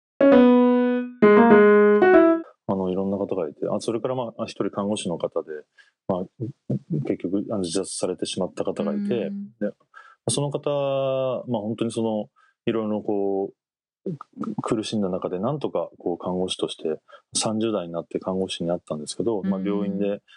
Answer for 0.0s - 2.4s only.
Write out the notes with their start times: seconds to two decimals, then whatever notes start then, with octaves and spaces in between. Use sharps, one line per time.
0.21 C#4
0.32 B3
1.22 G#3
1.37 A#3
1.50 G#3
2.02 F#4
2.13 E4